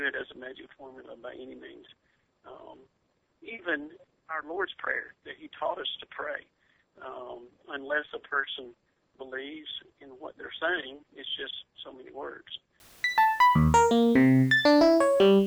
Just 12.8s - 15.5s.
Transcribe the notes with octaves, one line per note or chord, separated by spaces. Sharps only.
B6
A5
B5
D#2
A#4
A#3
C3
A6
D4
E4
C#5
G3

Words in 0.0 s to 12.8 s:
it as a magic formula by any means. Um, even our Lord's Prayer that He taught us to pray, um, unless a person believes in what they're saying, it's just so many words.